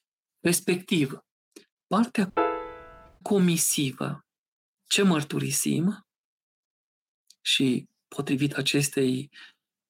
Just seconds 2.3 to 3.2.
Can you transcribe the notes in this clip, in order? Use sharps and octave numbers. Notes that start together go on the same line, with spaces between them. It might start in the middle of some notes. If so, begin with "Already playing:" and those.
E4 G#4 A4 B4 F5